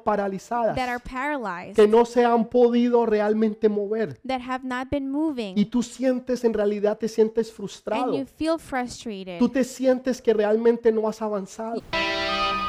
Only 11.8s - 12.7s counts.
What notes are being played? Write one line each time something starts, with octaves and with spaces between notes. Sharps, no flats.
G3 E4
D#6